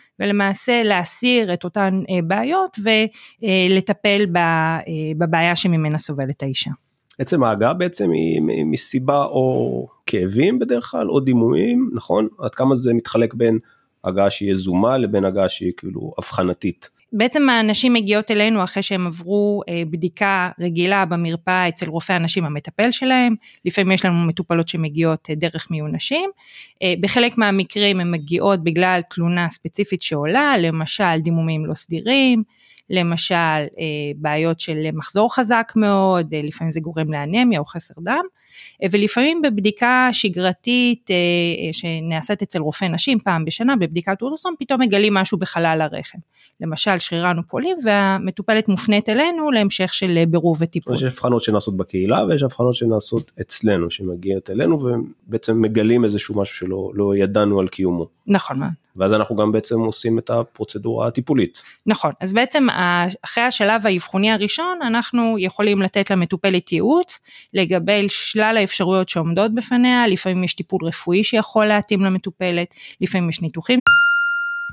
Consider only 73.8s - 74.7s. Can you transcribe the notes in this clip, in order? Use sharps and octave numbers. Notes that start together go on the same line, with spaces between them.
F6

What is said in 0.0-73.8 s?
ולמעשה להסיר את אותן בעיות ולטפל בבעיה שממנה סובלת האישה. עצם ההגעה בעצם היא מסיבה או כאבים בדרך כלל או דימומים, נכון? עד כמה זה מתחלק בין הגעה שהיא יזומה לבין הגעה שהיא כאילו אבחנתית. בעצם הנשים מגיעות אלינו אחרי שהם עברו בדיקה רגילה במרפאה אצל רופא הנשים המטפל שלהם, לפעמים יש לנו מטופלות שמגיעות דרך מיון נשים, בחלק מהמקרים הן מגיעות בגלל תלונה ספציפית שעולה, למשל דימומים לא סדירים, למשל בעיות של מחזור חזק מאוד, לפעמים זה גורם לאנמיה או חסר דם, ולפעמים בבדיקה שגרתית שנעשית אצל רופא נשים פעם בשנה בבדיקת אולטרסון פתאום מגלים משהו בחלל הרחם, למשל שרירן או והמטופלת מופנית אלינו להמשך של בירור וטיפול. יש הבחנות שנעשות בקהילה ויש הבחנות שנעשות אצלנו שמגיעות אלינו ובעצם מגלים איזשהו משהו שלא לא ידענו על קיומו. נכון מאוד. ואז אנחנו גם בעצם עושים את הפרוצדורה הטיפולית. נכון, אז בעצם אחרי השלב האבחוני הראשון אנחנו יכולים לתת למטופלת ייעוץ לגבי שלל האפשרויות שעומדות בפניה, לפעמים יש טיפול רפואי שיכול להתאים למטופלת, לפעמים יש ניתוחים